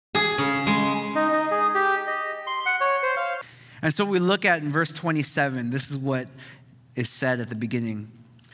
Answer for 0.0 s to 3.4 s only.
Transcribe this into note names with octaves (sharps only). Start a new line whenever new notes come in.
G#4
C#3
G#3
D#4
D#4
G#4
G4
D#5
C6
F#5
C#5
C5
F5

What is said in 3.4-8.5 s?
And so we look at in verse 27, this is what is said at the beginning.